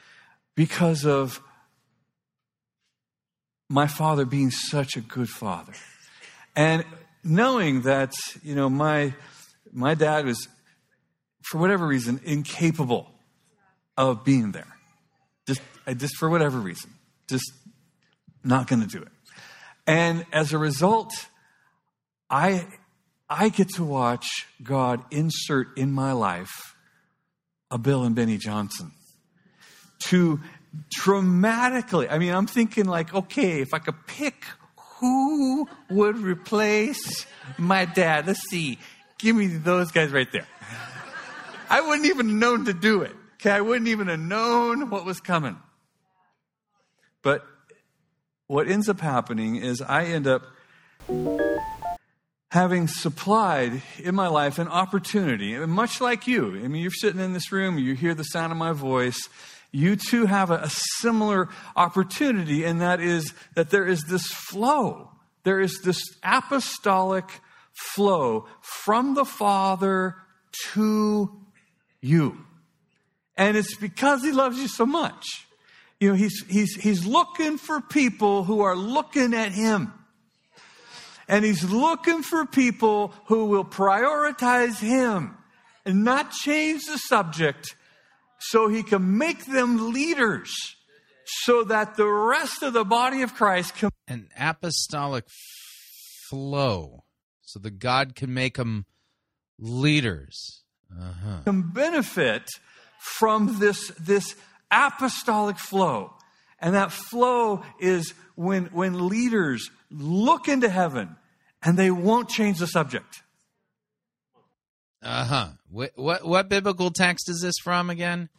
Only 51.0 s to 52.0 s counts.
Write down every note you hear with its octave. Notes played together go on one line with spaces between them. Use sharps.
D#3 B3 F#4
D4 A#4 E5
D#4 E4 G4 A#4 D5 G#6
A5
F5 A5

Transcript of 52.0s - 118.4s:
having supplied in my life an opportunity, and much like you. I mean, you're sitting in this room, you hear the sound of my voice. You too have a, a similar opportunity, and that is that there is this flow. There is this apostolic flow from the Father to you. And it's because He loves you so much. You know, He's, He's, He's looking for people who are looking at Him. And He's looking for people who will prioritize Him and not change the subject so He can make them leaders so that the rest of the body of Christ can. An apostolic flow so that God can make them leaders. Uh-huh. can benefit from this, this apostolic flow. And that flow is when, when leaders look into heaven and they won't change the subject. Uh huh. What, what what biblical text is this from again?